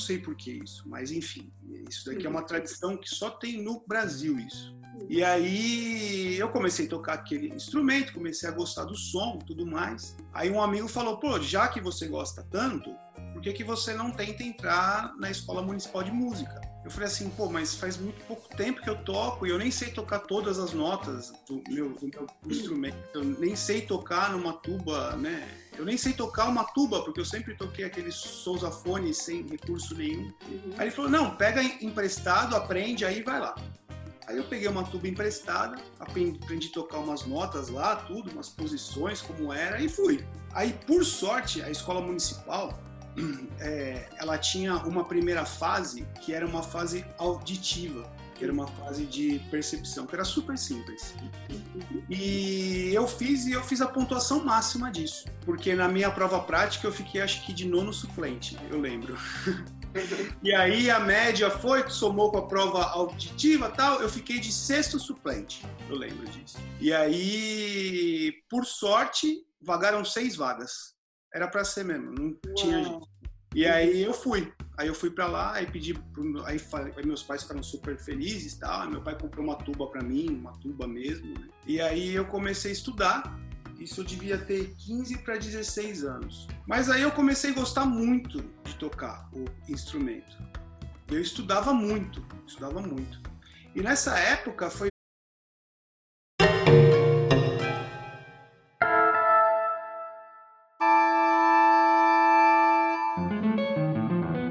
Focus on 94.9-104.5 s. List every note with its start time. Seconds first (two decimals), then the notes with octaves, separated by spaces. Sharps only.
96.40 G4 A4 D#5 F5 F#5 C6
96.67 D2 A#2
96.92 F4 C#5
97.31 C3
97.59 E5 G5 G#5
98.82 E4 A4 F5
99.14 E5 A5
100.81 E4 A5 D6
103.17 F2
103.31 G#3
103.43 A3
103.58 C#5
103.76 D#3
103.95 A2
104.10 F3
104.22 E2
104.35 B3